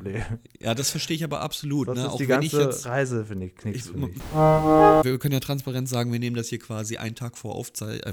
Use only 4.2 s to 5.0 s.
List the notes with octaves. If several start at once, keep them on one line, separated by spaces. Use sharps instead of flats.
D#3
D#3
G#4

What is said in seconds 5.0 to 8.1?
wir können ja transparent sagen, wir nehmen das hier quasi einen Tag vor, Aufzei äh,